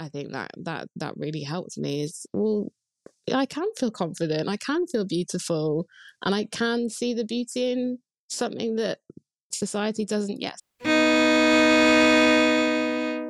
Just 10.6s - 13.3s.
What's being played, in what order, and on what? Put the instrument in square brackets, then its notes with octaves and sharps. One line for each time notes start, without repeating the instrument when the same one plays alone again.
[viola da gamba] B3 D#4